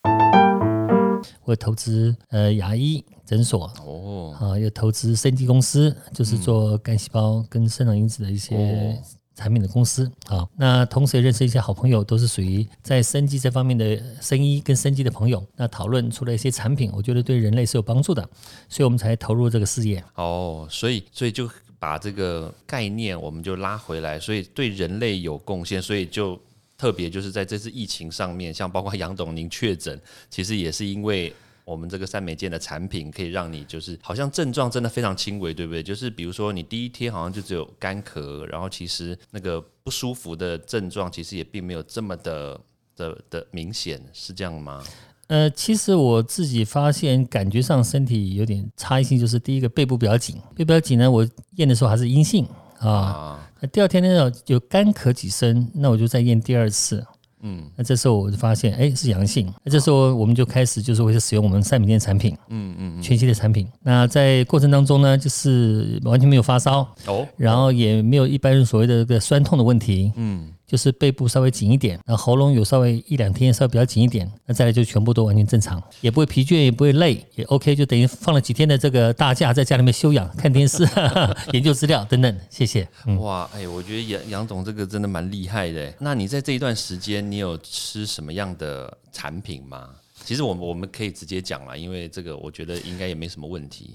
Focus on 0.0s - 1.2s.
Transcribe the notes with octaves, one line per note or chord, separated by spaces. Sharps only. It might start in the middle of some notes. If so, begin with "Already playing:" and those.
A2 A5
A5
G3 A#3 G5
A2
G3 A#3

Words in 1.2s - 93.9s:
我投资呃牙医诊所哦，啊，又投资生技公司，就是做干细胞跟生长因子的一些。产品的公司啊，那同时也认识一些好朋友，都是属于在生机这方面的生医跟生机的朋友。那讨论出了一些产品，我觉得对人类是有帮助的，所以我们才投入这个事业。哦，所以所以就把这个概念我们就拉回来，所以对人类有贡献，所以就特别就是在这次疫情上面，像包括杨董您确诊，其实也是因为。我们这个三美健的产品可以让你就是好像症状真的非常轻微，对不对？就是比如说你第一天好像就只有干咳，然后其实那个不舒服的症状其实也并没有这么的的的明显，是这样吗？呃，其实我自己发现感觉上身体有点差异性，就是第一个背部比较紧，背部比较紧呢，我验的时候还是阴性啊。那第二天呢有干咳几声，那我就再验第二次。嗯，那这时候我就发现，哎，是阳性。那这时候我们就开始就是会使用我们赛米店产品，嗯嗯，全新的产品。那在过程当中呢，就是完全没有发烧，哦，然后也没有一般人所谓的这个酸痛的问题，嗯。就是背部稍微紧一点，那喉咙有稍微一两天稍微比较紧一点，那再来就全部都完全正常，也不会疲倦，也不会累，也 OK，就等于放了几天的这个大假，在家里面休养、看电视、研究资料等等。谢谢。哇，哎，我觉得杨杨总这个真的蛮厉害的。那你在这一段时间，你有吃什么样的产品吗？其实我们我们可以直接讲了，因为这个我觉得应该也没什么问题。